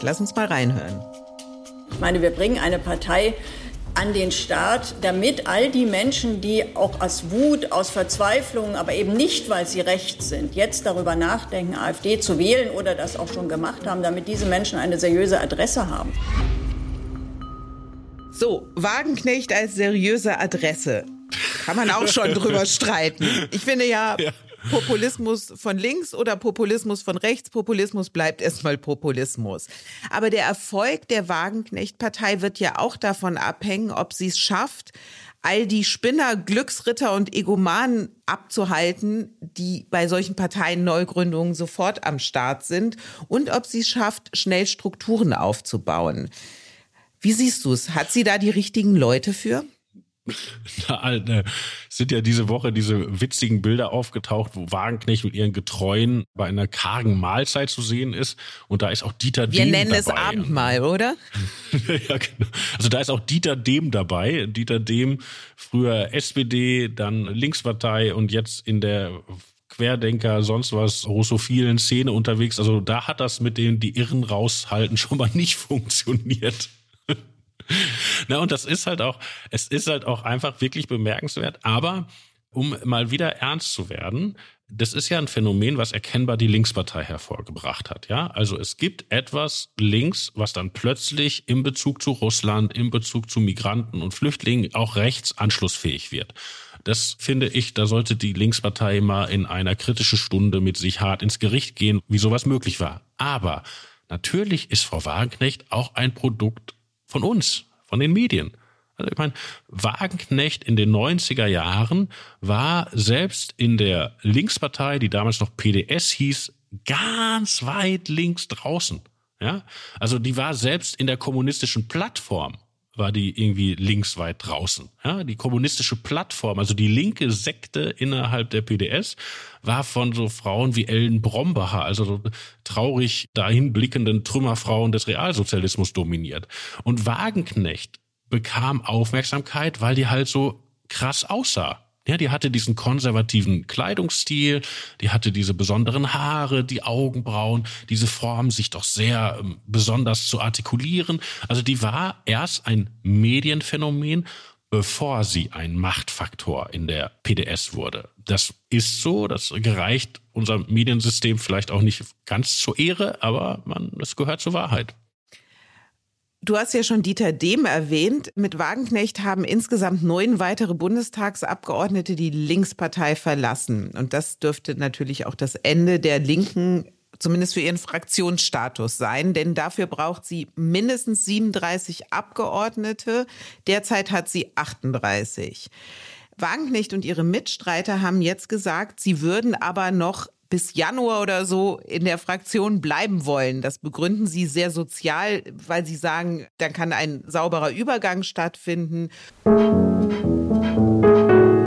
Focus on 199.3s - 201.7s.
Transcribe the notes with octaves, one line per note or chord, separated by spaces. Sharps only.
A3 G#4
F#2
G#3
E2
A3
A2
A3 G#4
A2 F#4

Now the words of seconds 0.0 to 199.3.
Lass uns mal reinhören. Ich meine, wir bringen eine Partei an den Start, damit all die Menschen, die auch aus Wut, aus Verzweiflung, aber eben nicht, weil sie rechts sind, jetzt darüber nachdenken, AfD zu wählen oder das auch schon gemacht haben, damit diese Menschen eine seriöse Adresse haben. So, Wagenknecht als seriöse Adresse. Kann man auch schon drüber streiten. Ich finde ja, ja, Populismus von links oder Populismus von rechts. Populismus bleibt erstmal Populismus. Aber der Erfolg der Wagenknecht-Partei wird ja auch davon abhängen, ob sie es schafft, all die Spinner, Glücksritter und Egomanen abzuhalten, die bei solchen Parteien Neugründungen sofort am Start sind und ob sie es schafft, schnell Strukturen aufzubauen. Wie siehst du es? Hat sie da die richtigen Leute für? Da äh, sind ja diese Woche diese witzigen Bilder aufgetaucht, wo Wagenknecht mit ihren Getreuen bei einer kargen Mahlzeit zu sehen ist. Und da ist auch Dieter Wir nennen dabei. es Abendmahl, oder? ja, genau. Also da ist auch Dieter Dehm dabei. Dieter Dehm, früher SPD, dann Linkspartei und jetzt in der Querdenker, sonst was, russophilen Szene unterwegs. Also da hat das mit dem die Irren raushalten schon mal nicht funktioniert. Na, und das ist halt auch, es ist halt auch einfach wirklich bemerkenswert. Aber um mal wieder ernst zu werden, das ist ja ein Phänomen, was erkennbar die Linkspartei hervorgebracht hat. Ja, also es gibt etwas links, was dann plötzlich in Bezug zu Russland, in Bezug zu Migranten und Flüchtlingen auch rechts anschlussfähig wird. Das finde ich, da sollte die Linkspartei mal in einer kritischen Stunde mit sich hart ins Gericht gehen, wie sowas möglich war. Aber Natürlich ist Frau Wagenknecht auch ein Produkt von uns, von den Medien. Also ich meine, Wagenknecht in den 90er Jahren war selbst in der Linkspartei, die damals noch PDS hieß, ganz weit links draußen. Ja, also die war selbst in der kommunistischen Plattform war die irgendwie links weit draußen. Ja, die kommunistische Plattform, also die linke Sekte innerhalb der PDS, war von so Frauen wie Ellen Brombacher, also so traurig dahin blickenden Trümmerfrauen des Realsozialismus dominiert. Und Wagenknecht bekam Aufmerksamkeit, weil die halt so krass aussah. Ja, die hatte diesen konservativen Kleidungsstil, die hatte diese besonderen Haare, die Augenbrauen, diese Form, sich doch sehr ähm, besonders zu artikulieren. Also die war erst ein Medienphänomen, bevor sie ein Machtfaktor in der PDS wurde. Das ist so, das gereicht unserem Mediensystem vielleicht auch nicht ganz zur Ehre, aber man, es gehört zur Wahrheit. Du hast ja schon Dieter Dehm erwähnt. Mit Wagenknecht haben insgesamt neun weitere Bundestagsabgeordnete die Linkspartei verlassen. Und das dürfte natürlich auch das Ende der Linken zumindest für ihren Fraktionsstatus sein, denn dafür braucht sie mindestens 37 Abgeordnete. Derzeit hat sie 38. Wagenknecht und ihre Mitstreiter haben jetzt gesagt, sie würden aber noch bis Januar oder so in der Fraktion bleiben wollen. Das begründen sie sehr sozial, weil sie sagen, dann kann ein sauberer Übergang stattfinden